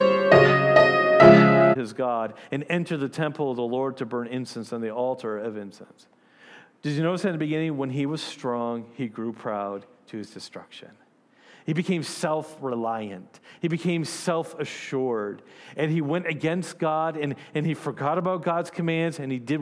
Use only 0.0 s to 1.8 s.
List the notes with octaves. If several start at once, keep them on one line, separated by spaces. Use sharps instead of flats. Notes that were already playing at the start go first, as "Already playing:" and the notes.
Already playing: G3 C5 C#5
C#3 F#3 D#5
D#5
C#3 F3 G#3 E5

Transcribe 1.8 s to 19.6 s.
his God and entered the temple of the Lord to burn incense on the altar of incense. Did you notice in the beginning, when he was strong, he grew proud to his destruction? He became self reliant. He became self assured. And he went against God and, and he forgot about God's commands and he did